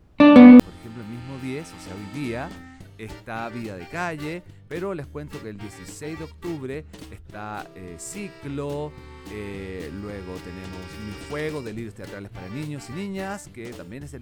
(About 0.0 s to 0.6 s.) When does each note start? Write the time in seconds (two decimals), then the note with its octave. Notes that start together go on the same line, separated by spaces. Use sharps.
0.20 D4
0.36 B3